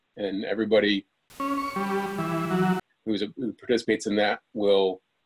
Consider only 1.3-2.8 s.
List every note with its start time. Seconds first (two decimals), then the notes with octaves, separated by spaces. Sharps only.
1.40 C#4
1.58 C#6
1.76 G3
2.18 E3
2.50 F#3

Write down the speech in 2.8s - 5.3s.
who's a, who participates in that will